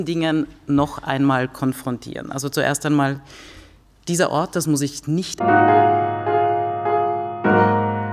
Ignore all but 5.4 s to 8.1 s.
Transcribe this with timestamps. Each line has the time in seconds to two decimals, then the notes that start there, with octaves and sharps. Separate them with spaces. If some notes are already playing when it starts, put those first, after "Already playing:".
Already playing: G#2 F#3 A#3 F4
5.48 D#4 F#4
5.68 F4 G#4
6.26 F4 G#4
6.85 F4 G#4
7.44 G#2 F#3 A#3 F#4 A#4